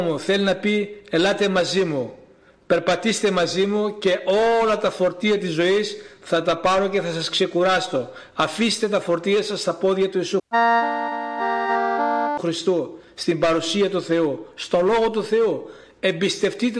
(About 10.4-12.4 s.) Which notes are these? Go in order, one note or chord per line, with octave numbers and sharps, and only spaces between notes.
A#3 A#5
D4
A#3
G4
A#3
D4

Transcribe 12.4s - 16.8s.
Χριστού, στην παρουσία του Θεού, στο Λόγο του Θεού. Εμπιστευτείτε